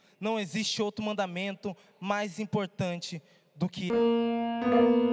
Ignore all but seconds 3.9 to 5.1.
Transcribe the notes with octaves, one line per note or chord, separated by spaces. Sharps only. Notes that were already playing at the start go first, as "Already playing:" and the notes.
Already playing: A#3
B3
A#3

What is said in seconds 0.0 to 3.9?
Não existe outro mandamento mais importante do que